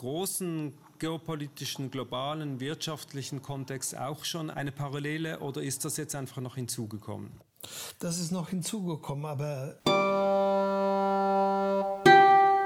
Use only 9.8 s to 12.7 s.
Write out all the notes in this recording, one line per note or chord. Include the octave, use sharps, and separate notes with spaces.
G3 D6
G4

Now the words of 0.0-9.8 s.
großen geopolitischen, globalen, wirtschaftlichen Kontext auch schon eine Parallele oder ist das jetzt einfach noch hinzugekommen? Das ist noch hinzugekommen, aber